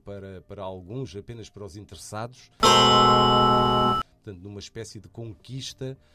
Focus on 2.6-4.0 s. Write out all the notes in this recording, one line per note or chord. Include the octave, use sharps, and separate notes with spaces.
B2 G#3 A3 A#4 C5 E6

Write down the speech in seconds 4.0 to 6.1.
portanto, numa espécie de conquista